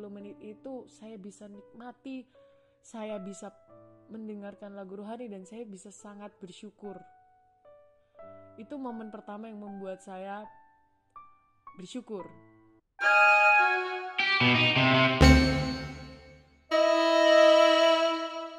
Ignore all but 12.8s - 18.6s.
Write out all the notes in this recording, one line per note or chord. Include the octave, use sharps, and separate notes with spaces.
D#5 G#5 F6
F#4
G4
B2
D#4
C3
C3
D2 C4 C#7
E4 D#5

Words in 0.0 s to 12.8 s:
menit itu saya bisa nikmati, saya bisa mendengarkan lagu rohani dan saya bisa sangat bersyukur. Itu momen pertama yang membuat saya bersyukur